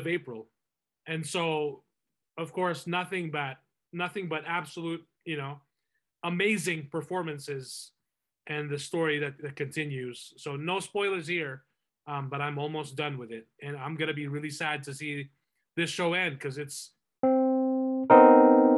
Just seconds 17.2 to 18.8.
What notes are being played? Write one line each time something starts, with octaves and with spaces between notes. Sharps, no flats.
C4
B3 C4 D#4 A#4